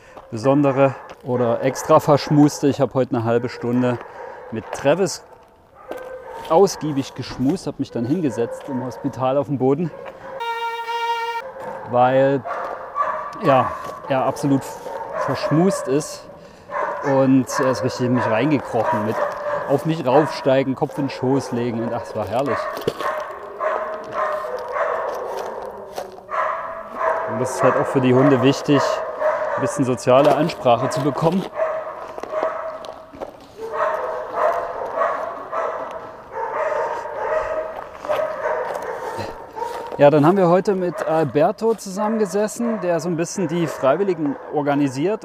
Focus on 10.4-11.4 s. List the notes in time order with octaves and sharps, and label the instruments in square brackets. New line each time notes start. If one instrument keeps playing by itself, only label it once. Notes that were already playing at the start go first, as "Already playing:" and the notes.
Already playing: [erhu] A#4
A#4